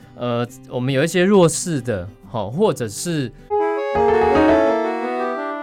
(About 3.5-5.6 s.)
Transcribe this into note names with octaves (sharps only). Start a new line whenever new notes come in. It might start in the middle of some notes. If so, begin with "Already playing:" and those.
Already playing: G#4
E4
C#5
A#3 G#4
F#4 A4
G#4
C#4 D#4
E4 A4
A#3
F#4
B3
G4
D4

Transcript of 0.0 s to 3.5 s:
呃，我们有一些弱势的，哈，或者是